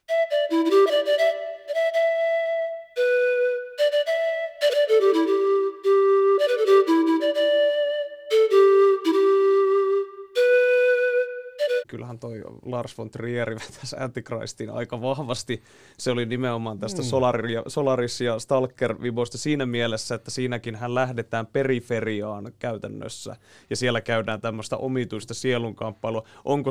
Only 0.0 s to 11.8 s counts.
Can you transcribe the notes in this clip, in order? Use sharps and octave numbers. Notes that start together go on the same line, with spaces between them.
E5
D5
E4
E4
G4
E5
D5
D5
E5
D5
E5
E5
B4
D5
D5
E5
D5
B4
D5
A4
G4
E4
G4
G4
D5
B4
A4
G4
E4
E4
D5
D5
A4
G4
E4
G4
B4
D5
B4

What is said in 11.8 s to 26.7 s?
kyllähän toi Lars von Trier vetäisi Antichristin aika vahvasti. Se oli nimenomaan tästä mm. Solaris, Solaris ja Stalker-viboista siinä mielessä, että siinäkin hän lähdetään periferiaan käytännössä, ja siellä käydään tämmöistä omituista sielunkamppailua. Onko